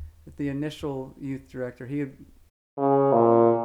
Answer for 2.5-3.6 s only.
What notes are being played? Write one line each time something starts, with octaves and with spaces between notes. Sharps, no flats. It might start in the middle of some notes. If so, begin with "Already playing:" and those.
C#3
A#2